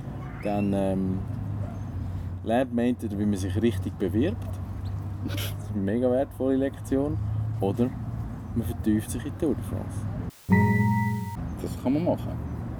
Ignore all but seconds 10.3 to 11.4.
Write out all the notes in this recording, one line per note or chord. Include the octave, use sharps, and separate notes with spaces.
G2 A#2 F#3 G#3 A#5 B6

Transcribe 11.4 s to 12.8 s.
Das kann man machen.